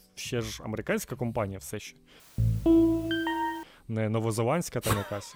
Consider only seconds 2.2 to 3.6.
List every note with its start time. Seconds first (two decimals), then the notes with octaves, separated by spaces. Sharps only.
2.38 A1
2.66 E4
3.11 G6
3.27 A#5